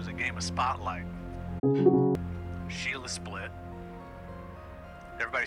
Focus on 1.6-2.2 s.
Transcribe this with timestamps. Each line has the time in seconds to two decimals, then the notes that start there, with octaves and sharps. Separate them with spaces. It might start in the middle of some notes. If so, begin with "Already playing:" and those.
1.63 C#3 G#4
1.79 F#3
1.86 F#4
1.93 C#3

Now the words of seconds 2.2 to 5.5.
Sheila split. Everybody